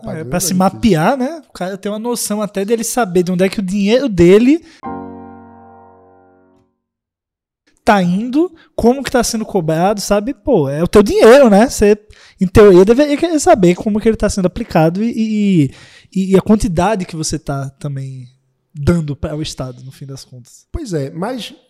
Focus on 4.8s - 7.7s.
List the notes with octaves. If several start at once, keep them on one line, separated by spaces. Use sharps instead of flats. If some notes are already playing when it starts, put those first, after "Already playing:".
F#2 A#3 G5 C6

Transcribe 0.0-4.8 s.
é, pagando. É, para se mapear, né? O cara tem uma noção até dele saber de onde é que o dinheiro dele